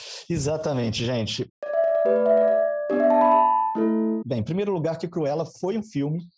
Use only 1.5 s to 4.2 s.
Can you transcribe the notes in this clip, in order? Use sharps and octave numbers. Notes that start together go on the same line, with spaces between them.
D5
E5
D5
D5
A3 G4 B4
D5
E5
D5
D5
B3 D4 G4 D5
E5
A5
B5
A5
A3 E4 A4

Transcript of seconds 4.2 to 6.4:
Bem, em primeiro lugar, que Cruella foi um filme